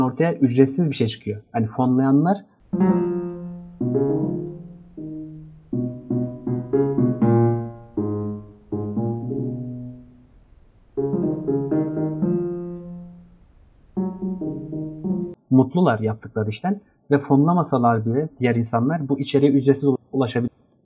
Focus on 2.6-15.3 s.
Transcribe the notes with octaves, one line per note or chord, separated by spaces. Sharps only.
F3
F#3
F3
B2
C#3
D#3
F3
D#3
B2
B2
B2
C#3
B2
A#2
G#2
G#2
A#2
B2
C#3
B2
C#3
F3
D#3
C#3
D#3
D#3
F3
F#3
F#3
D#3
C#3
D#3
F#3
F3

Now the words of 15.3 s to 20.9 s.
mutlular yaptıkları işten ve fonlamasalar bile diğer insanlar bu içeriğe ücretsiz ulaşabilir.